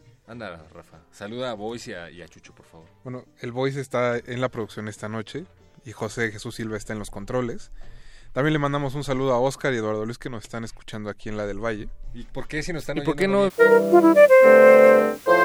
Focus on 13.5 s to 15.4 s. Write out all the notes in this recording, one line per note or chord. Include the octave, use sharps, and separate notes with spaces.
G2 E3 G3 A#4
A#4
F4
E4
D5
C5
G2 D3 A3 C4
A2 F3 C5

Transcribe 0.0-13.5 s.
Anda, Rafa. Saluda a Boyce y a, y a Chucho, por favor. Bueno, el Voice está en la producción esta noche y José Jesús Silva está en los controles. También le mandamos un saludo a Oscar y Eduardo Luis que nos están escuchando aquí en la del Valle, ¿Y por qué si nos están ¿Y por qué no vienen?